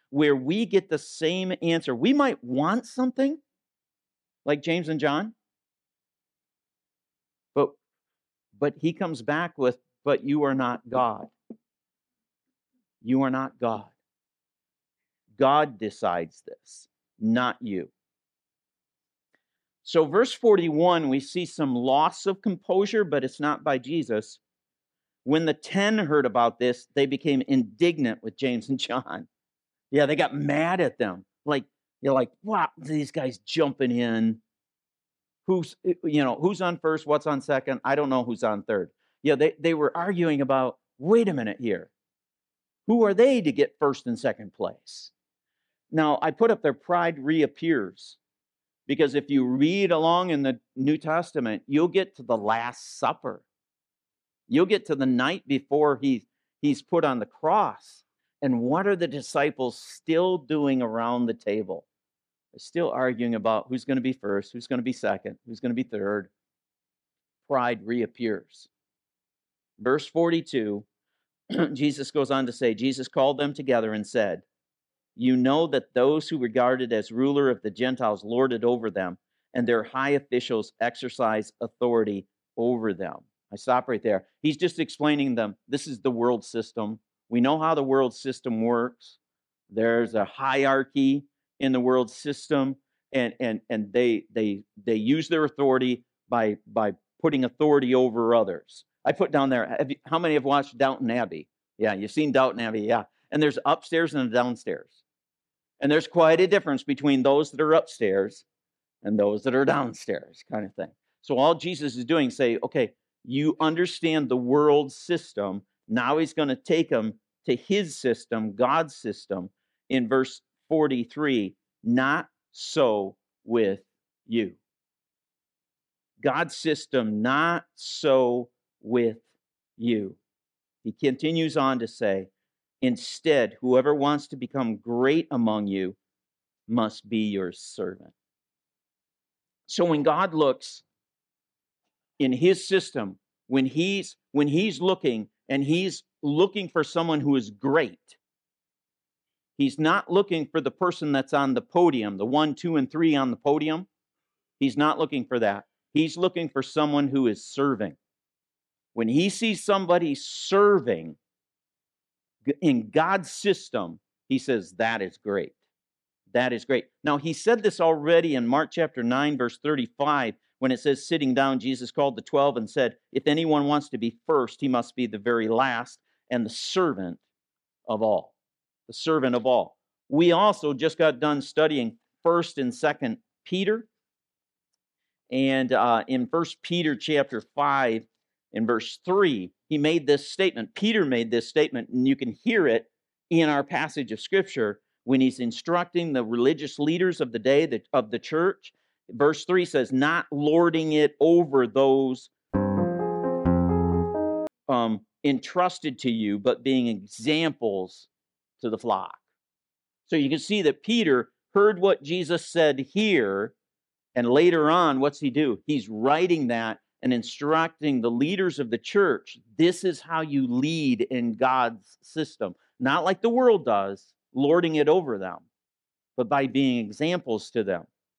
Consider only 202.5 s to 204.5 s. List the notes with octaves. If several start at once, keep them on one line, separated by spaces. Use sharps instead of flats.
G2 C4
F3
G#4
C4
F2 C4
G#4
G#4
D#4